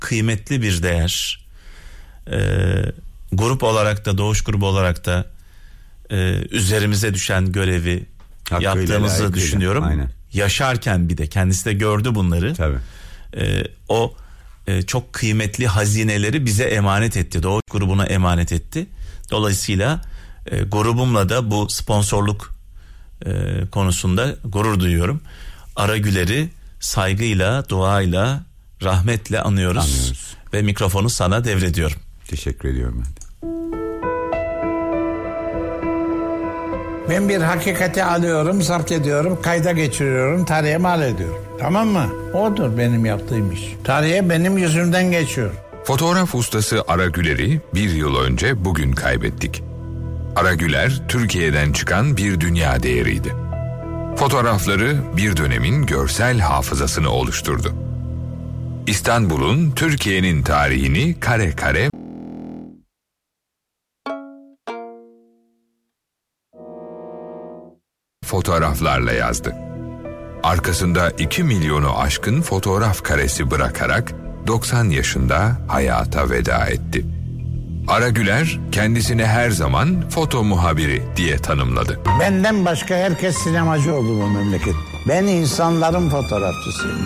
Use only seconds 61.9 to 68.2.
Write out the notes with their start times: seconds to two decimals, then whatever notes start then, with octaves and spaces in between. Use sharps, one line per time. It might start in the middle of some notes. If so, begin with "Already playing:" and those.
61.93 E1
64.06 C#4 E5
64.67 A#3 F4 A#4
66.55 E2 F3 A#3 B3 F#4 D#5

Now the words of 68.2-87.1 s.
fotoğraflarla yazdı. Arkasında 2 milyonu aşkın fotoğraf karesi bırakarak 90 yaşında hayata veda etti. Ara Güler kendisini her zaman foto muhabiri diye tanımladı. Benden başka herkes sinemacı oldu bu memleket. Ben insanların fotoğrafçısıyım.